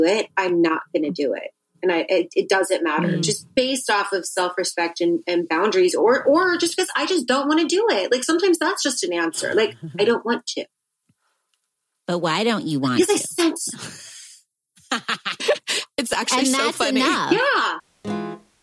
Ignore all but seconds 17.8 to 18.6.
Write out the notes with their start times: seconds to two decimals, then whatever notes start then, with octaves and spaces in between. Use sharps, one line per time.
18.05 G#3
18.07 E3
18.10 F4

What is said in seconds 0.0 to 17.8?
it, I'm not going to do it. And I, it, it doesn't matter, Mm. just based off of self respect and, and boundaries, or or just because I just don't want to do it. Like sometimes that's just an answer. Like I don't want to But why don't you want because I to? sense. It's actually And so that's funny. enough. Yeah,